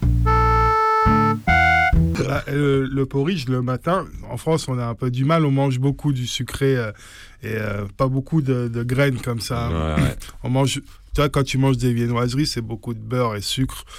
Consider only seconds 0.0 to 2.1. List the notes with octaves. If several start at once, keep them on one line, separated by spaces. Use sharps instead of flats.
A#1
A4
A2 D3
E2 F5 F#5
E2 E3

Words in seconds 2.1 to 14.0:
Bah, le, le porridge, le matin, en France, on a un peu du mal. On mange beaucoup du sucré euh, et euh, pas beaucoup de, de graines comme ça. Ouais, ouais. On mange. Tu vois, quand tu manges des viennoiseries, c'est beaucoup de beurre et sucre.